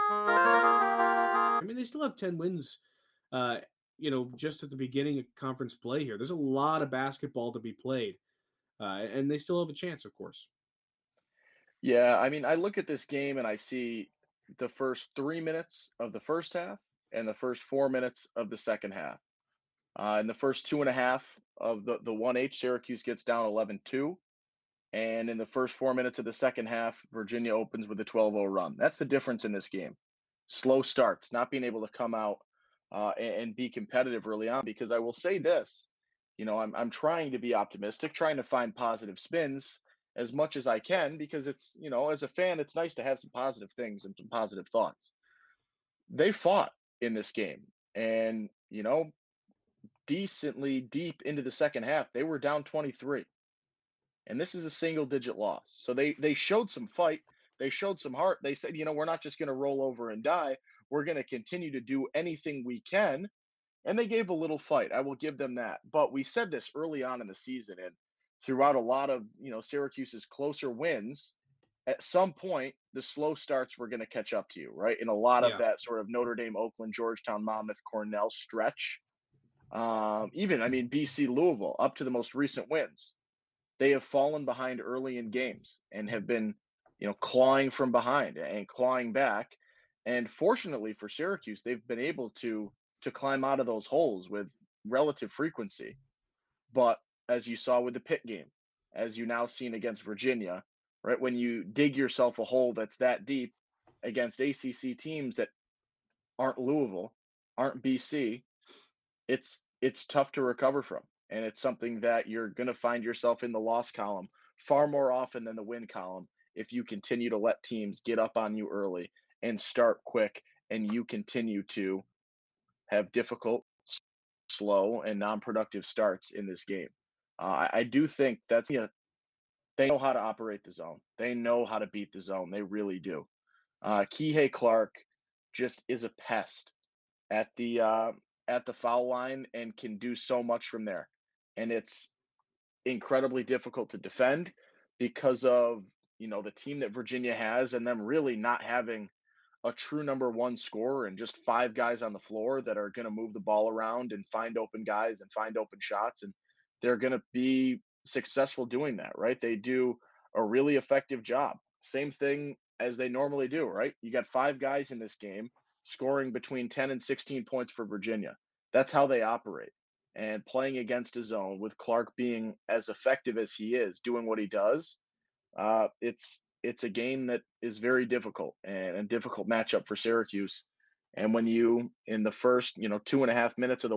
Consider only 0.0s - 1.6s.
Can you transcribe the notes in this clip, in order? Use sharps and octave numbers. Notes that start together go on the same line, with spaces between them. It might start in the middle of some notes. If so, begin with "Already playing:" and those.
Already playing: G#4
G#3
F4 A#4
C5
A#3 C#5
A#4
A#3 G#4
A#3 G4
F4 G4
F4
A#3 G#4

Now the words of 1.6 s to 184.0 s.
I mean, they still have 10 wins uh, you know, just at the beginning of conference play here. There's a lot of basketball to be played. Uh, and they still have a chance, of course. Yeah, I mean, I look at this game and I see the first three minutes of the first half and the first four minutes of the second half. Uh, in the first two and a half of the, the 1H, Syracuse gets down 11 2. And in the first four minutes of the second half, Virginia opens with a 12 0 run. That's the difference in this game. Slow starts, not being able to come out uh, and, and be competitive early on. Because I will say this you know, I'm, I'm trying to be optimistic, trying to find positive spins as much as I can because it's, you know, as a fan, it's nice to have some positive things and some positive thoughts. They fought in this game and, you know, decently deep into the second half, they were down 23. And this is a single digit loss. So they they showed some fight, they showed some heart. They said, you know, we're not just going to roll over and die. We're going to continue to do anything we can. And they gave a little fight. I will give them that. But we said this early on in the season and throughout a lot of, you know, Syracuse's closer wins, at some point the slow starts were going to catch up to you, right? In a lot Yeah. of that sort of Notre Dame, Oakland, Georgetown, Monmouth, Cornell stretch. Um, even I mean BC Louisville up to the most recent wins. They have fallen behind early in games and have been, you know, clawing from behind and clawing back. And fortunately for Syracuse, they've been able to to climb out of those holes with relative frequency. But as you saw with the Pitt game, as you now seen against Virginia, right? When you dig yourself a hole that's that deep against ACC teams that aren't Louisville, aren't BC, it's it's tough to recover from. And it's something that you're going to find yourself in the loss column far more often than the win column if you continue to let teams get up on you early and start quick and you continue to have difficult, slow, and non productive starts in this game. Uh, I do think that's yeah, they know how to operate the zone. They know how to beat the zone. They really do. Uh, Kihei Clark just is a pest at the uh, at the foul line and can do so much from there, and it's incredibly difficult to defend because of you know the team that Virginia has and them really not having a true number one scorer and just five guys on the floor that are going to move the ball around and find open guys and find open shots and they're going to be successful doing that right? They do a really effective job. Same thing as they normally do right? You got five guys in this game scoring between 10 and 16 points for Virginia. That's how they operate. And playing against a zone with Clark being as effective as he is doing what he does uh, it's it's a game that is very difficult and a difficult matchup for Syracuse. And when you in the first, you know, two and a half minutes of the